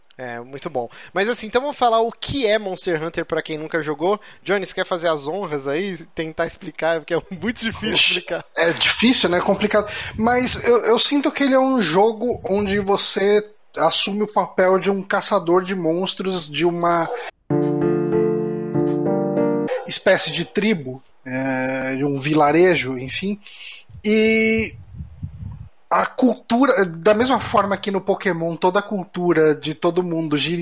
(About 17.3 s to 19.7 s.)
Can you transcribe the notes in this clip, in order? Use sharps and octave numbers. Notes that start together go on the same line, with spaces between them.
D3 F3
F3 A3
F3 A3
D3 F3
G3 A#3
A#3 D4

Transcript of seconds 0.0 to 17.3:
É, muito bom. Mas assim, então vamos falar o que é Monster Hunter pra quem nunca jogou. Johnny, você quer fazer as honras aí? Tentar explicar, porque é muito difícil explicar. É difícil, né? Complicado. Mas eu, eu sinto que ele é um jogo onde você assume o papel de um caçador de monstros de uma